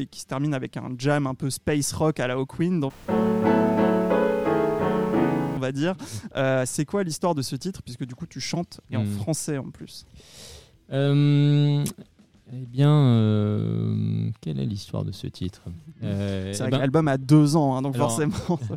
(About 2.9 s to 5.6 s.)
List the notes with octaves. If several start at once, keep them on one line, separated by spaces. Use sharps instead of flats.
A2 F#3 A3
A2 F#3 B3 E4 A4
F#3 A3 E4
A3 C#4 G#4 B4
D#3 A3 E4 G#4
D#3 F#3 A3
C#3 E3 B3 D#4 A4